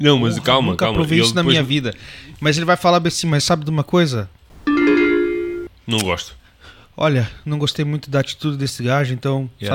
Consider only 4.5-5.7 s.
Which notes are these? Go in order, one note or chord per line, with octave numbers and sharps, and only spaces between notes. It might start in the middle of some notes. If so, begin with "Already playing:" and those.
D4
F4
G#4
F4